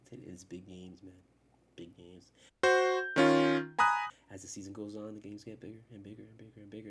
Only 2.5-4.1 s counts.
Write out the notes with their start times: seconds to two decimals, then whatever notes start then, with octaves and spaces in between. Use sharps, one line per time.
2.63 F#4 C5 G6
3.16 D#3 C#4 F4
3.79 G#5 A#5 B5 D#6 F#6